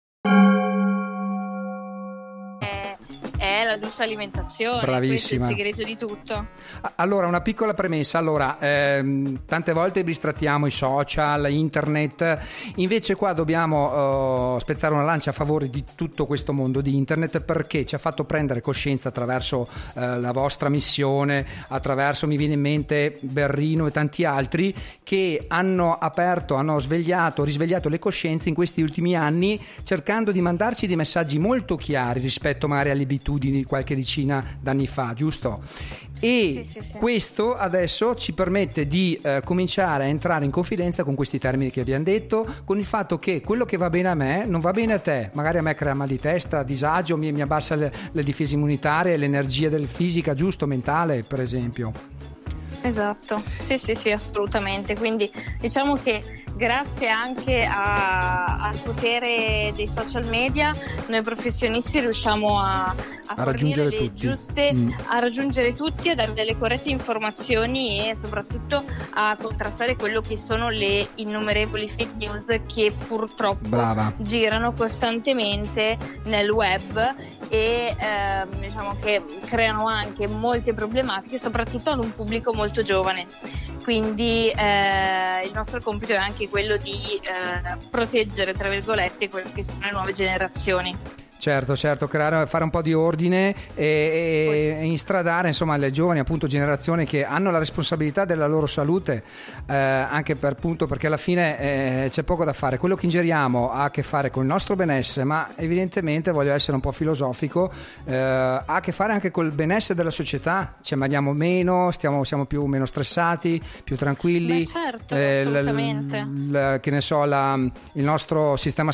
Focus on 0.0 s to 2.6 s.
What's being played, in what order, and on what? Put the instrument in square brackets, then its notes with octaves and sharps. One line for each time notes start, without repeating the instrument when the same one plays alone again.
[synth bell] G3 C5 F#5 C#6 F6 D7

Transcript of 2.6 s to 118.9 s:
è, è la giusta alimentazione. Bravissima. Questo è il segreto di tutto. Allora, una piccola premessa. Allora, ehm, tante volte bistrattiamo i social, internet, invece qua dobbiamo eh, spezzare una lancia a favore di tutto questo mondo di internet perché ci ha fatto prendere coscienza attraverso eh, la vostra missione, attraverso, mi viene in mente, Berrino e tanti altri, che hanno aperto, hanno svegliato, risvegliato le coscienze in questi ultimi anni cercando di mandarci dei messaggi molto chiari rispetto magari alle abitudini abitudini di qualche decina d'anni fa, giusto? E Sì, sì, sì. questo adesso ci permette di eh, cominciare a entrare in confidenza con questi termini che abbiamo detto, con il fatto che quello che va bene a me non va bene a te, magari a me crea mal di testa, disagio, mi, mi abbassa le, le difese immunitarie, l'energia del fisica, giusto, mentale per esempio. Esatto, sì, sì, sì, assolutamente. Quindi diciamo che grazie anche a- al potere dei social media, noi professionisti riusciamo a, a fornire raggiungere le tutti. giuste, Mm. a raggiungere tutti, a dare delle corrette informazioni e soprattutto a contrastare quello che sono le innumerevoli fake news che purtroppo Brava. girano costantemente nel web e ehm, diciamo che creano anche molte problematiche, soprattutto ad un pubblico molto giovane. Quindi eh, il nostro compito è anche quello di eh, proteggere, tra virgolette, quelle che sono le nuove generazioni. Certo, certo, creare, fare un po' di ordine e, e instradare insomma le giovani appunto generazioni che hanno la responsabilità della loro salute, eh, anche per appunto perché alla fine eh, c'è poco da fare. Quello che ingeriamo ha a che fare con il nostro benessere, ma evidentemente voglio essere un po' filosofico, eh, ha a che fare anche col benessere della società. Ci ammaliamo meno, stiamo, siamo più meno stressati, più tranquilli. Beh, certo, Eh, l- assolutamente. l- che ne so, la- il nostro sistema